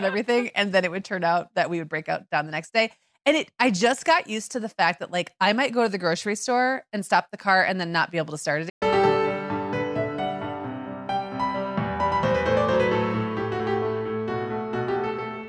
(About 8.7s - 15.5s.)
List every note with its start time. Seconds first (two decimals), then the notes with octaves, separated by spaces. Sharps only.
8.82 G3 A4
8.93 G4
9.03 D3 A4
9.27 G3
9.50 G2
9.73 D3 B4
9.95 D3 E5
10.18 G3 F#5
10.41 G2
10.64 C3
10.86 G3
11.09 G3 G5
11.32 C3
11.40 B5
11.54 G3
11.78 E2
12.00 G3 B5
12.12 B5
12.23 E2 C5
12.35 B4
12.46 A2 C5
12.57 D5
12.68 F#3 C5
12.80 B4
12.91 A2 A4
13.14 A2
13.37 A2 G4
13.52 F#4
13.60 A2
13.67 G4
13.82 A3
14.05 A2
14.28 B2 F#4
14.50 A3
14.73 B2 F#4
14.88 G4
14.96 A3
15.04 A4
15.18 A3 A4